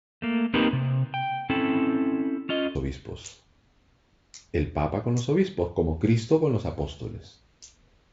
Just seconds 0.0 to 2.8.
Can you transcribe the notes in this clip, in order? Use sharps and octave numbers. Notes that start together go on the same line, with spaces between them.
A3 A#3
A#3 C4 D#4 G4 A#4 B4
C3
G5
C4 C#4 E4 A4
C#4 F4 D#5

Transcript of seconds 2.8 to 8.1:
obispos, el Papa con los obispos, como Cristo con los apóstoles.